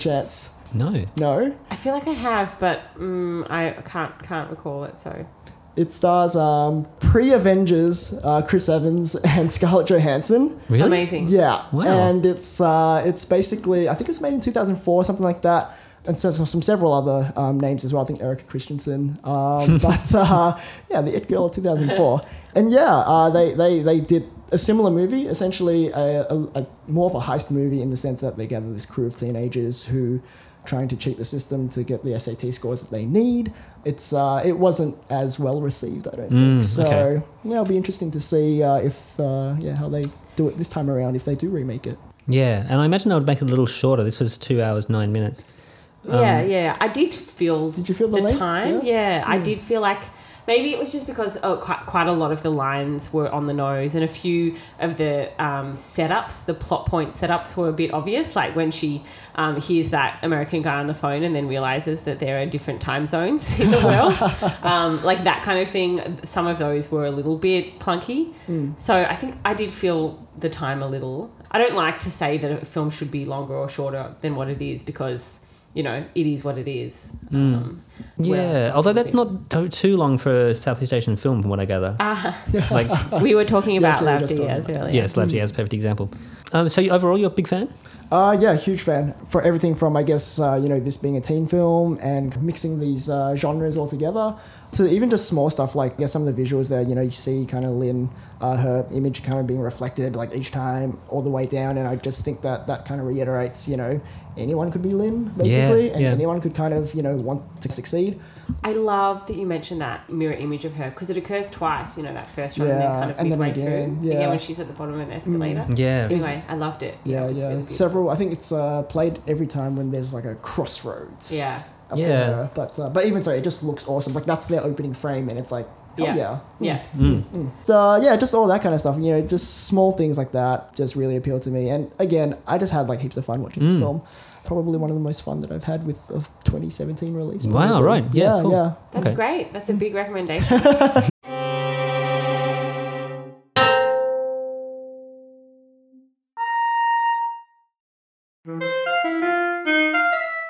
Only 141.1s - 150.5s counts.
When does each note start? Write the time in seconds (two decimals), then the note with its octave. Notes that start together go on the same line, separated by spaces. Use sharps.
141.27 C#3 C4 G4
143.56 C4 A#5
146.38 A#5
148.47 E3
148.61 C5
148.86 F5
149.04 E4
149.22 F4
149.66 D#4
149.94 F5
150.13 E5